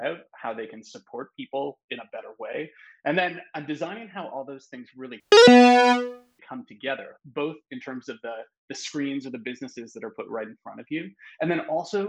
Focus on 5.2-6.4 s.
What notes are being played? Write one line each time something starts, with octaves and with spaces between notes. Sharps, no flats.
G#4
A#4
B4
B3